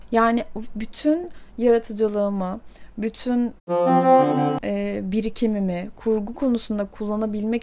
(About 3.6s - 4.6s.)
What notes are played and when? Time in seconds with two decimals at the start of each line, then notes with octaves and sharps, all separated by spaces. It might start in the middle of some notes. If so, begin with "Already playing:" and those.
3.69 F3
3.86 C4
4.02 C4
4.19 D3
4.35 D3